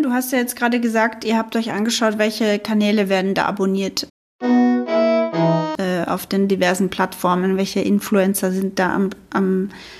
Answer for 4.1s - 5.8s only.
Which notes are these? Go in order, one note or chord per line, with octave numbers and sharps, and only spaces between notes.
B3 D#4 F#4
G#3 A#3 E4
E3 F#3 G#3 D#4